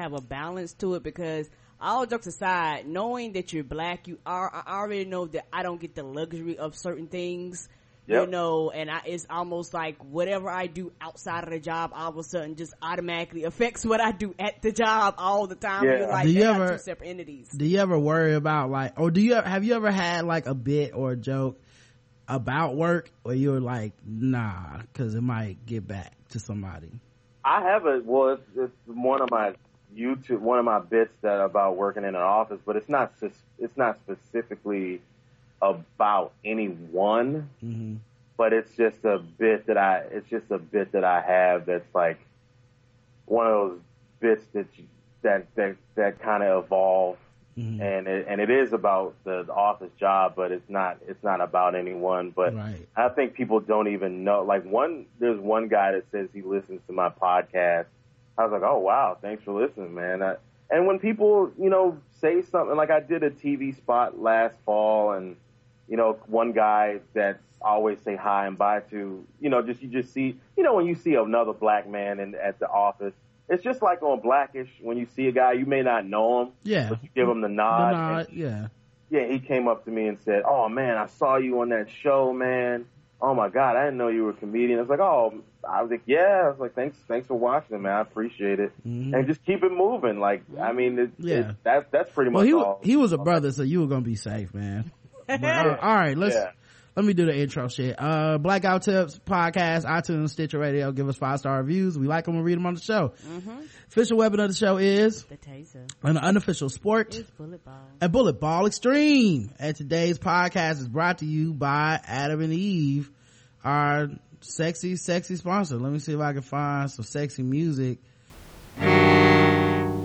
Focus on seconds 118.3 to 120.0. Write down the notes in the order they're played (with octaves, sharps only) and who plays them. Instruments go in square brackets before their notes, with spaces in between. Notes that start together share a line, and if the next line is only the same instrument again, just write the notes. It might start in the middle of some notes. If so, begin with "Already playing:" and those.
[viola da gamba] G2 D#3 F#3